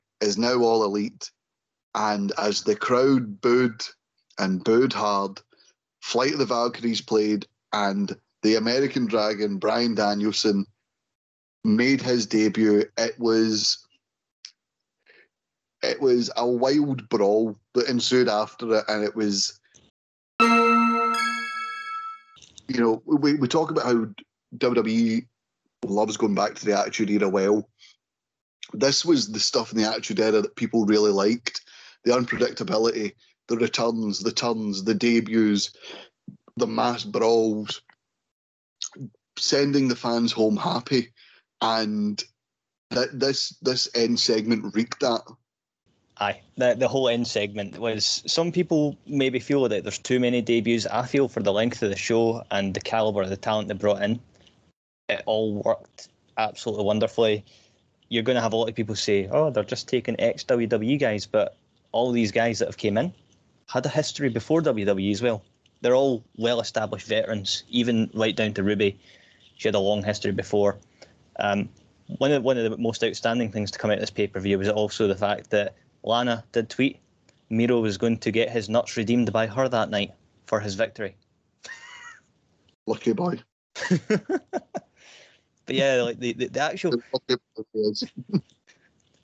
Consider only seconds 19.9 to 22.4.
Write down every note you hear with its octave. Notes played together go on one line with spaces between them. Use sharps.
A#3 A#4 E6 C7
G#6 C#7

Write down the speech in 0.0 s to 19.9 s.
is now all elite. And as the crowd booed and booed hard, Flight of the Valkyries played, and the American Dragon, Bryan Danielson, made his debut. It was it was a wild brawl that ensued after it, and it was,